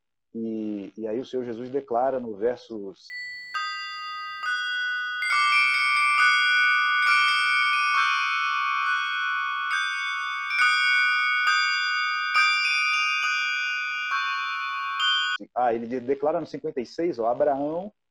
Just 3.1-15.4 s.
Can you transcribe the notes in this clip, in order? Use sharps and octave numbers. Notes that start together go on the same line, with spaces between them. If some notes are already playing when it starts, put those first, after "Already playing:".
Already playing: B6
D#6 G6
D#6 F#6
C7
D6 F6 C#7
D7
C#7
C#7
D#6 F#6
C#7
D6 F6 D7
C#7
D7
D#7
C#6 E6 G6
D6 F#6
D#6 G6 C#7
D7
D#6 F#6 C#7
D#6 G6
D#6 G6 D7
D#7
F7
D#6 F#6 F#7
C#6 E6 G6
D#6 F#6 G7